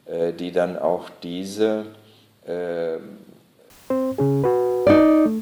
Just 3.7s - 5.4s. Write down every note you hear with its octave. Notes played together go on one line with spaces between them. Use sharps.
C4 C5
C#3 C#4 G#4
F#4 B4
D#4 D5
A3